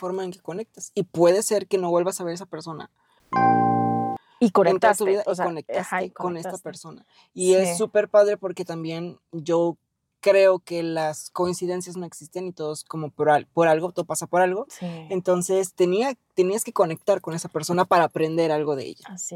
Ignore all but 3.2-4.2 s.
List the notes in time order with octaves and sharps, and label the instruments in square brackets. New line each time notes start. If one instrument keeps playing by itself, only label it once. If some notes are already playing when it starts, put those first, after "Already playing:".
[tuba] A#1 [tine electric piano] G5 C6